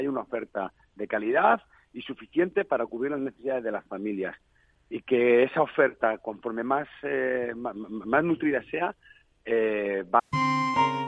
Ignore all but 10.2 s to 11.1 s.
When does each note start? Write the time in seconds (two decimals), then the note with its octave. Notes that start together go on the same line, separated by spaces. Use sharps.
10.33 D3 C4 C6
10.76 C#3 C4 A#4 A#5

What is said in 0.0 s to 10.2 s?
haya una oferta de calidad y suficiente para cubrir las necesidades de las familias y que esa oferta, conforme más, más, nutrida sea, va